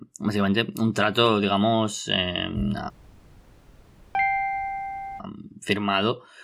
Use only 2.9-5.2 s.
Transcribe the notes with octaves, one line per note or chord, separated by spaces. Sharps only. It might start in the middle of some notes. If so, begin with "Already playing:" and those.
G5 C7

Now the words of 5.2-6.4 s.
firmado